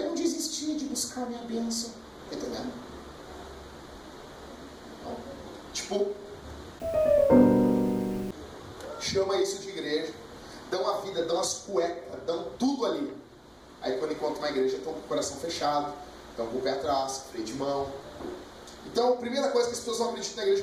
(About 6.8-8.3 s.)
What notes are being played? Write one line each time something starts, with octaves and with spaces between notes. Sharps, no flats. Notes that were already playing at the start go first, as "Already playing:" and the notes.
E5
D#5
D5
C#5
B2 G3 B3 D4 A#4 C5